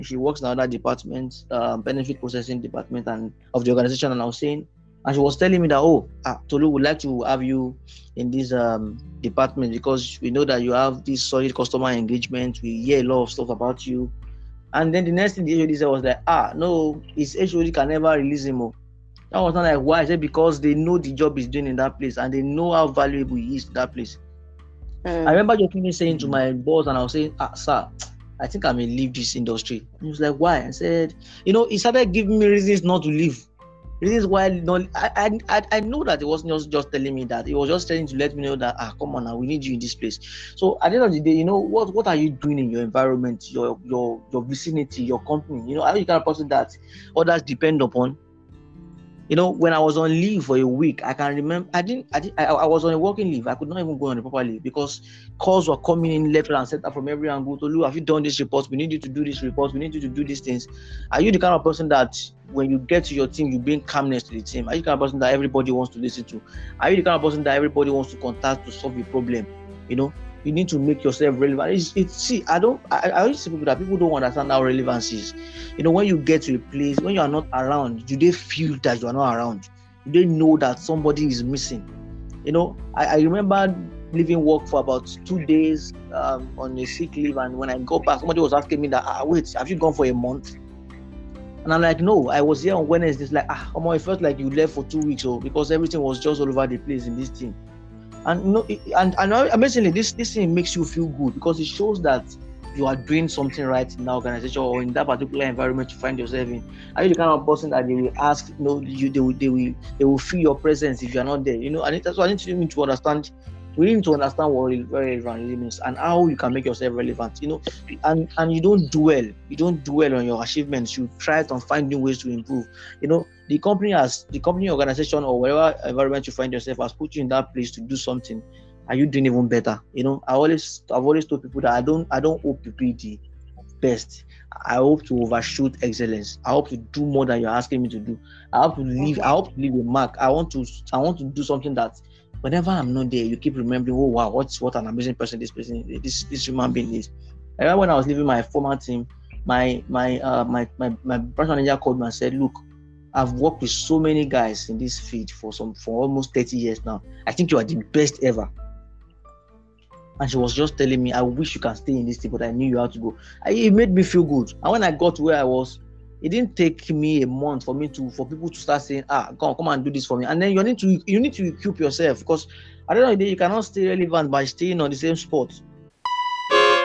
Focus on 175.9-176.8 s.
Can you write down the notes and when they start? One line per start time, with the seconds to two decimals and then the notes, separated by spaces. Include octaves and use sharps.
176.05 B5
176.51 F4 G#4 C5 C#5 D6